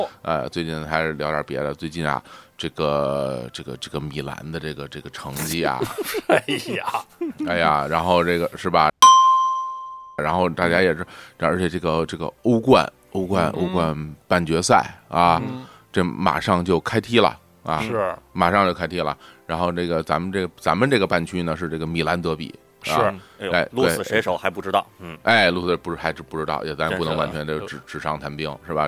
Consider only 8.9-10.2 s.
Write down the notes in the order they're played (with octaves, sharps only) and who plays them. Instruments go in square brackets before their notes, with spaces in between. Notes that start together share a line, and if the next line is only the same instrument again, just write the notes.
[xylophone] C6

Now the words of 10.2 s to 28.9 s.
然后大家也是，而且这个这个欧冠欧冠欧冠半决赛啊，这马上就开踢了啊，是马上就开踢了。然后这个咱们这个咱们这个半区呢是这个米兰德比。是，哎，鹿死谁手还不知道，嗯，哎，鹿死不是还是不知道，也咱不能完全就纸纸上谈兵，是吧？